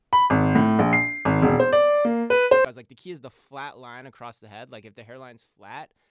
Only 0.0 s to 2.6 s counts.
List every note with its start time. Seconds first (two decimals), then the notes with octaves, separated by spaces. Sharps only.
0.13 B5
0.30 G#1
0.55 A2
0.79 A#1
0.93 C7
1.25 G#1
1.42 E1
1.60 C5
1.73 D5
2.05 A#3
2.30 B4
2.51 C5